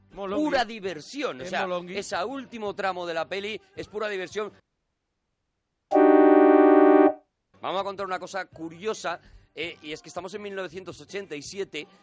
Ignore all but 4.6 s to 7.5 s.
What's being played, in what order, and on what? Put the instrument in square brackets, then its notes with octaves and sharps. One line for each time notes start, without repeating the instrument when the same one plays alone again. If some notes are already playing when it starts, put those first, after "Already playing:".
[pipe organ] D4 D#4 F#4 G4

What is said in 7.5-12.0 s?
Vamos a contar una cosa curiosa. Eh, y es que estamos en 1987,